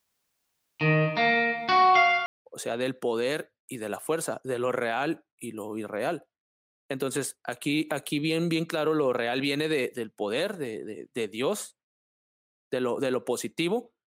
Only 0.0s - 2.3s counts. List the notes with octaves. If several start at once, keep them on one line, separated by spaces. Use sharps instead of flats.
D#3
A#3
F#4
F5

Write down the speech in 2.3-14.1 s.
o sea, del poder y de la fuerza, de lo real y lo irreal. Entonces, aquí, aquí bien, bien claro, lo real viene de, del poder de, de, de, Dios, de lo, de lo positivo,